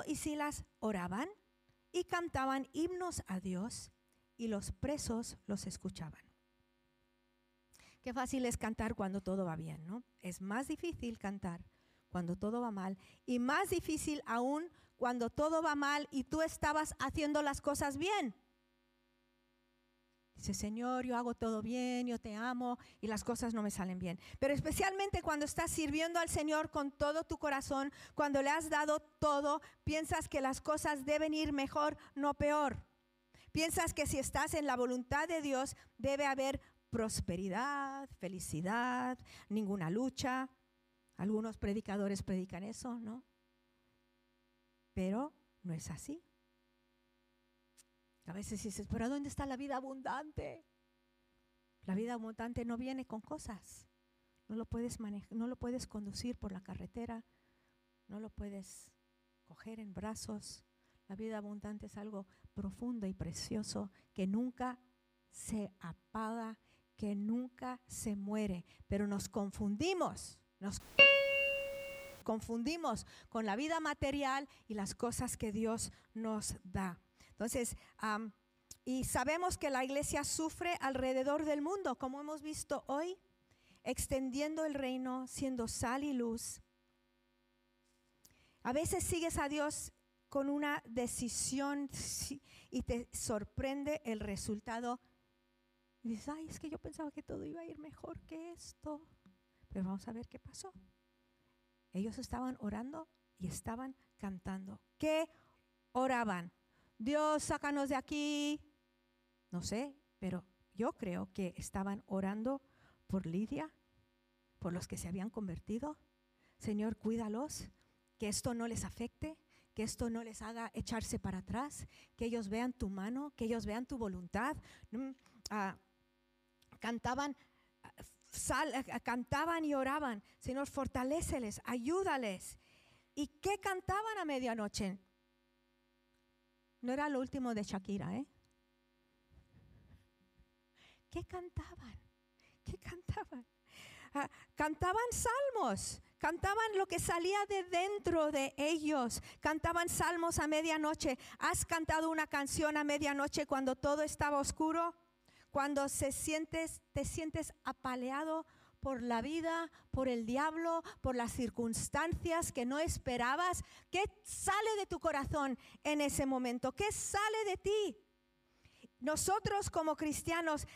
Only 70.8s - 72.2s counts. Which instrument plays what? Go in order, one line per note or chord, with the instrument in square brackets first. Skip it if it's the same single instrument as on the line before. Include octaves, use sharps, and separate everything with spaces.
[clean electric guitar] C#5